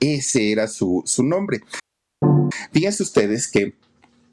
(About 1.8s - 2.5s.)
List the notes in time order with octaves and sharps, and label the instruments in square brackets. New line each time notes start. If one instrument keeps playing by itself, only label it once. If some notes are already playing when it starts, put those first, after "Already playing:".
[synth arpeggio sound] D3 F#3 B3 D4 F4